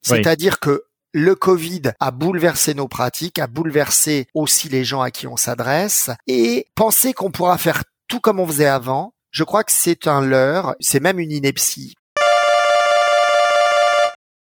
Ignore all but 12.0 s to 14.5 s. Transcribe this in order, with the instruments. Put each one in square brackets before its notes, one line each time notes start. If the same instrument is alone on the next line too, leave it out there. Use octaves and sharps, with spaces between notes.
[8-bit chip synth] D5 F5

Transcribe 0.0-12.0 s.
C'est-à-dire que le Covid a bouleversé nos pratiques, a bouleversé aussi les gens à qui on s'adresse et penser qu'on pourra faire tout comme on faisait avant, je crois que c'est un leurre, c'est même une ineptie.